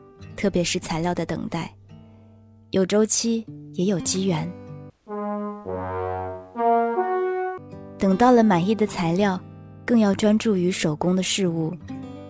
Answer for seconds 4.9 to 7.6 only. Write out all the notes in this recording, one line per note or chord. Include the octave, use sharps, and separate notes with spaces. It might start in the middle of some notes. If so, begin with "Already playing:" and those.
G#3
F#2
A#3
F#4